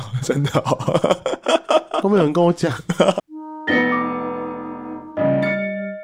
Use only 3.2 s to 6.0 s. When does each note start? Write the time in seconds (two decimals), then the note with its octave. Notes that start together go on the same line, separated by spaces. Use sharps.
3.29 D#4
3.67 F1 B3 A6 A#6 C#7 G7
3.92 D6
5.17 A#1 C#3 G3 D#5
5.42 F6 A6 C#7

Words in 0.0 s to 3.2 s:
真的、哦。都没有人跟我讲，